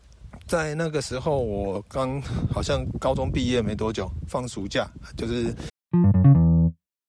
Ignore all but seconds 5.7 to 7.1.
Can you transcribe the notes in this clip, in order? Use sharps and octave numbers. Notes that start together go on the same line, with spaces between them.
F3
G2
F#2
C#3
E2